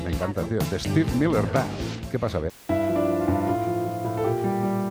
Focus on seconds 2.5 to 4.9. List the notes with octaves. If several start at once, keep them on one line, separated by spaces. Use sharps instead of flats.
G2 E4 E5
F3
D4 D5
F3
F4
G2
A2 F4
F3
F3
A2
A4
A#2 G4
G3
G3